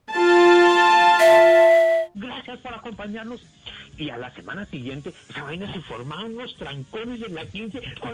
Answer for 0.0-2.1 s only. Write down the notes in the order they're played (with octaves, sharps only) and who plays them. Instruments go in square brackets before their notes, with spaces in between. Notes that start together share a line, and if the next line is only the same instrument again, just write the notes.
[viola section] F4 A5
[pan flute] E5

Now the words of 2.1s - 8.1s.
Gracias por acompañarnos. Y a la semana siguiente, esa vaina se formaban unos trancones en la 15 con